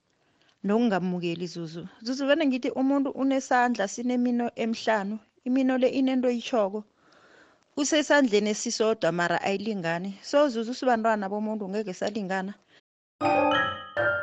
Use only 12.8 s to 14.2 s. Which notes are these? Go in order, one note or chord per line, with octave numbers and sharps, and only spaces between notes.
D4 G5 A5 D#6 D#7
C5 C#5 G#5
E6 G#6 A#6 F#7 G7
D5 F6 G6 A6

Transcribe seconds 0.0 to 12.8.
nokungamukeli zuzu. Zuzu vane ngithi umuntu unesandla sinemino emhlanu imino le inento yitshoko usesandleni esisodwa mara ayilingani. So zuzu sibantwana bomuntu ngeke salingana